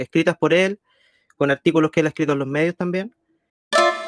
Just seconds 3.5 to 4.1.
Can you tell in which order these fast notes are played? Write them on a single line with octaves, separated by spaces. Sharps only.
D5 E5 F4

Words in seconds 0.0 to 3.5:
escritas por él, con artículos que él ha escrito en los medios también.